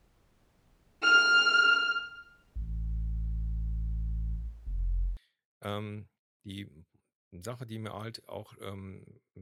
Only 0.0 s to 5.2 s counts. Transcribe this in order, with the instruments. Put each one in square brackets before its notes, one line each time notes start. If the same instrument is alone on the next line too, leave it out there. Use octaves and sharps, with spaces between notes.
[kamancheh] F6
[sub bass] A1
F1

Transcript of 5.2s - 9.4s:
Ähm, die Sache, die mir halt auch, ähm,